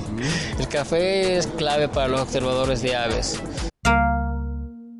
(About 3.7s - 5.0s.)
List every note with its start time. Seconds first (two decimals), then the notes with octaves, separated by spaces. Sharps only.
3.85 C#2 G3 A#3 F5